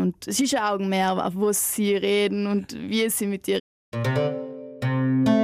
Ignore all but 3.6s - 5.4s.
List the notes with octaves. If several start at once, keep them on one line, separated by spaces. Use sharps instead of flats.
A#2
C3
D3
C3
A3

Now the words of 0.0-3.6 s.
Und es ist ja auch mehr, auf was sie reden und wie sie mit dir